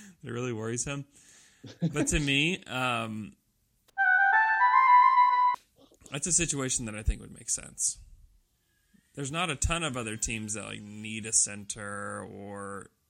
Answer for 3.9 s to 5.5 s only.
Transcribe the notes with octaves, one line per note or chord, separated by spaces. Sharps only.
G5
F#5
G5
A5
B5
C6
B5
C6
B5
B5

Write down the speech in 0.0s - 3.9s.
It really worries him. But to me, um,